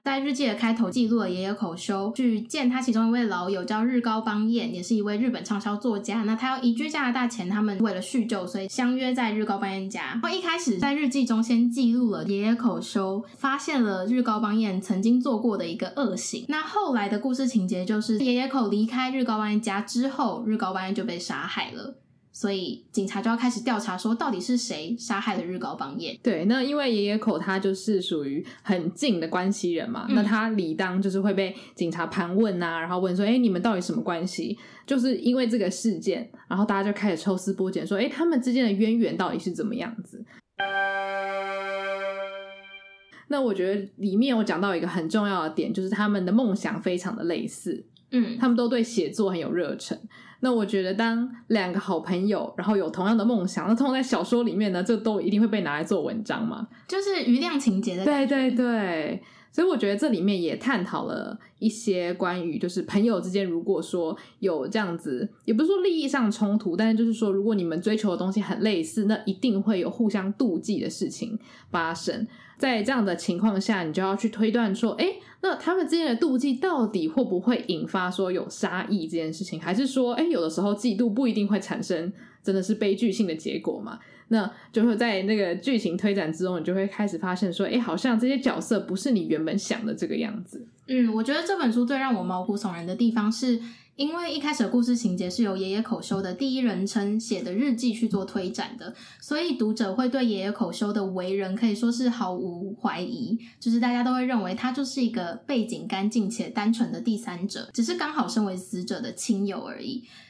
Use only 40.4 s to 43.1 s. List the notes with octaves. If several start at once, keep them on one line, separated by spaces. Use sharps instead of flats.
G3 G5